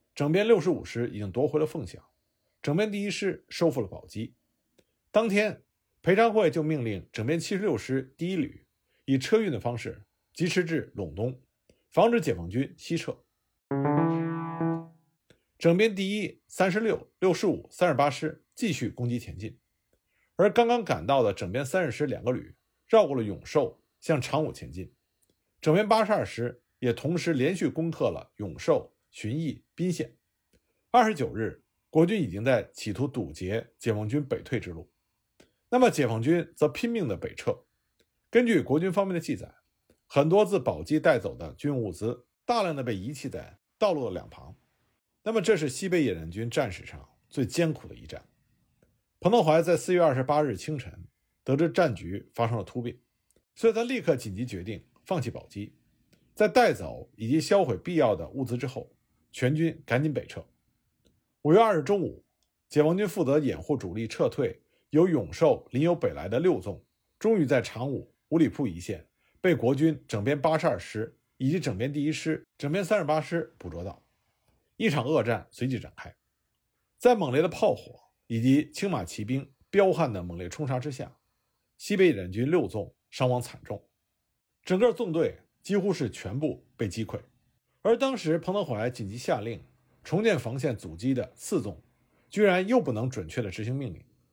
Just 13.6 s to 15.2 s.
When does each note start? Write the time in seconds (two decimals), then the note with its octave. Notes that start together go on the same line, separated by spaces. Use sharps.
13.71 C#3
13.85 D3
13.97 E3
14.60 E3